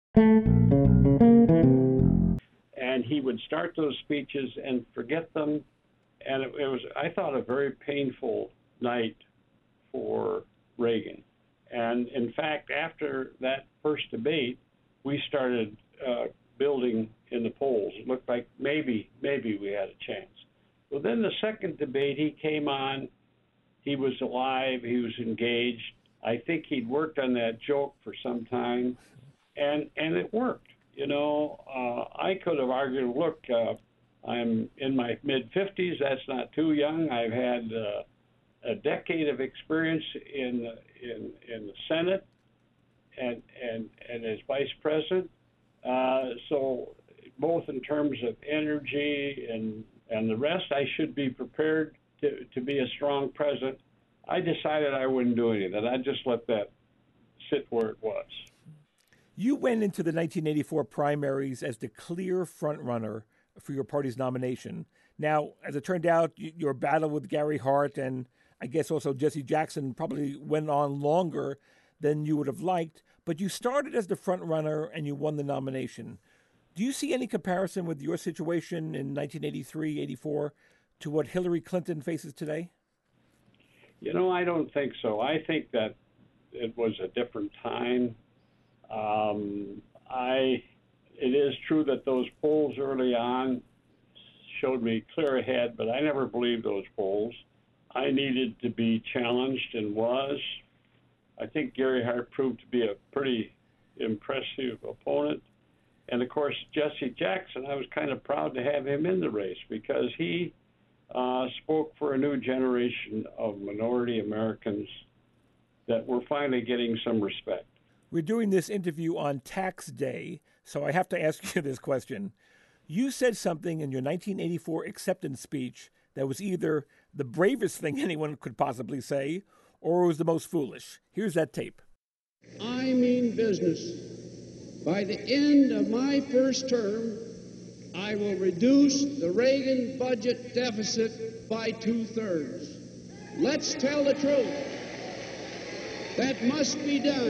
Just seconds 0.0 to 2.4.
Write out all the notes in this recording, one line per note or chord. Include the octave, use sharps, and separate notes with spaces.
A3
A#1
C#3
B1
C#3
A#3
E3
C3
F1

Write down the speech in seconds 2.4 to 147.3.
and he would start those speeches and forget them. And it, it was, I thought, a very painful night for Reagan. And in fact, after that first debate, we started uh, building in the polls. It looked like maybe, maybe we had a chance. Well, then the second debate, he came on. He was alive. He was engaged. I think he'd worked on that joke for some time, and and it worked. You know, uh, I could have argued, look, uh, I'm in my mid 50s. That's not too young. I've had uh, a decade of experience in the, in in the Senate and and and as vice president. Uh, so both in terms of energy and and the rest, I should be prepared to to be a strong president. I decided I wouldn't do any of that. I'd just let that sit where it was. You went into the 1984 primaries as the clear frontrunner for your party's nomination. Now, as it turned out, your battle with Gary Hart and I guess also Jesse Jackson probably went on longer than you would have liked, but you started as the frontrunner and you won the nomination. Do you see any comparison with your situation in 1983 84 to what Hillary Clinton faces today? You know, I don't think so. I think that it was a different time. Um, I, it is true that those polls early on showed me clear ahead, but I never believed those polls. I needed to be challenged and was. I think Gary Hart proved to be a pretty impressive opponent. And of course, Jesse Jackson, I was kind of proud to have him in the race because he uh, spoke for a new generation of minority Americans that were finally getting some respect. We're doing this interview on tax day, so I have to ask you this question. You said something in your 1984 acceptance speech that was either the bravest thing anyone could possibly say or was the most foolish. Here's that tape. I mean business. By the end of my first term, I will reduce the Reagan budget deficit by two thirds. Let's tell the truth. That must be done.